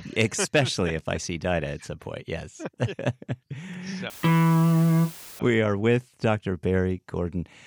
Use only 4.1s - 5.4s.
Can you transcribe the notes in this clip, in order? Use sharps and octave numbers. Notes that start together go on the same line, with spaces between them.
E3